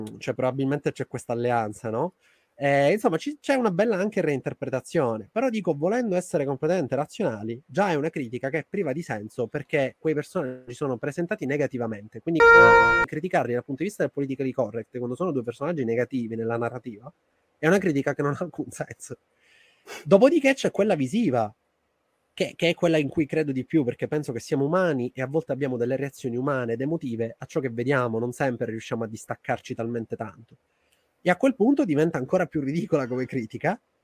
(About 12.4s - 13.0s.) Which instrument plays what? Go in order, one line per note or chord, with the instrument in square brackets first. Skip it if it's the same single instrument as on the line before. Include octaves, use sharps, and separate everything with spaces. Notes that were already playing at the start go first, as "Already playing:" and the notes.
Already playing: [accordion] A#4
A#2 F3